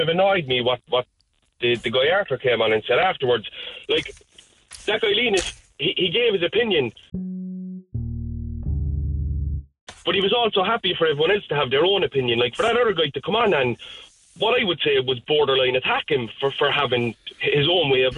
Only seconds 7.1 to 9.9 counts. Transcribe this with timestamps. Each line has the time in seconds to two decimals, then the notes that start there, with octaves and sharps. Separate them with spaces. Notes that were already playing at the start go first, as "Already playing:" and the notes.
7.14 F#3
7.94 D#1 A#2
8.66 A1 D2 G2 C#3